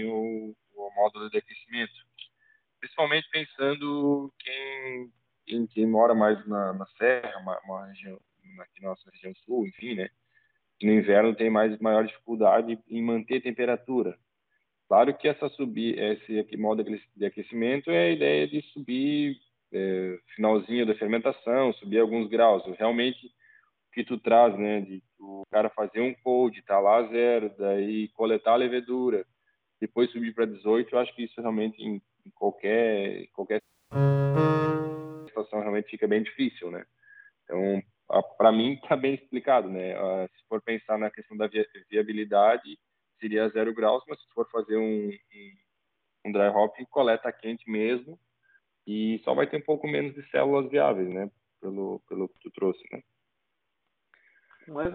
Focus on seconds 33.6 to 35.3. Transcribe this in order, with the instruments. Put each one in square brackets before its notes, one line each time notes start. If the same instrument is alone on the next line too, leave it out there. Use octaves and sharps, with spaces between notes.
[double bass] C#3
D#3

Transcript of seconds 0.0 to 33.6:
o, o módulo de aquecimento. Principalmente pensando quem, quem, quem mora mais na, na serra, uma, uma região, aqui na nossa região sul, enfim, né? no inverno tem mais maior dificuldade em manter temperatura. Claro que essa subir, esse aqui, modo de aquecimento é a ideia de subir é, finalzinho da fermentação, subir alguns graus. Realmente, o que tu traz, né, de o cara fazer um code, tá lá zero, daí coletar a levedura, depois subir para 18, eu acho que isso realmente em, em qualquer qualquer